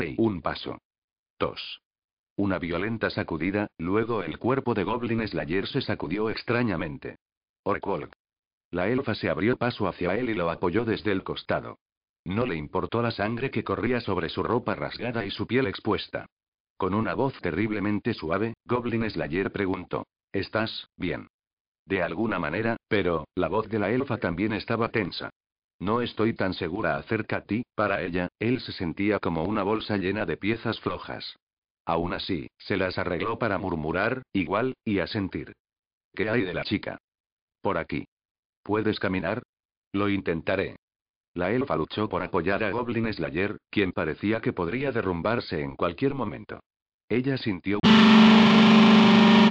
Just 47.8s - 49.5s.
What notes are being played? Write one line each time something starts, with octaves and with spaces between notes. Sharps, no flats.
G3 A3